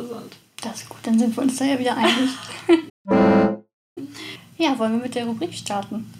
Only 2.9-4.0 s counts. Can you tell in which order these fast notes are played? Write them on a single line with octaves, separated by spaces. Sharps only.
G3 A2 C4 G#3 F3